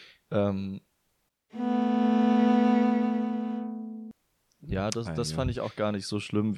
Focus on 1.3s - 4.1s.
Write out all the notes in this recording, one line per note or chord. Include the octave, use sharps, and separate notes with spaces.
A3 B3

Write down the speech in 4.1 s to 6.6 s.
ja, das, Ah, das ja. fand ich auch gar nicht so schlimm.